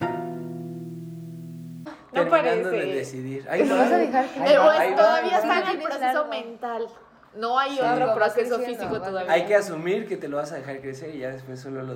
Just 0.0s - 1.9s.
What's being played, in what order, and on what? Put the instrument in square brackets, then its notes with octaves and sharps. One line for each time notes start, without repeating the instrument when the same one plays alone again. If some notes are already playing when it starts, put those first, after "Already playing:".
[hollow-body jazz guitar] B2 E3 F4 F5 A#5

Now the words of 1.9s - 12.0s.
No terminando parece. de decidir. ¿Te lo vas a dejar que- pues, todavía está en el proceso mental. No hay Sí. otro proceso físico todavía. Hay que asumir que te lo vas a dejar crecer y ya después solo lo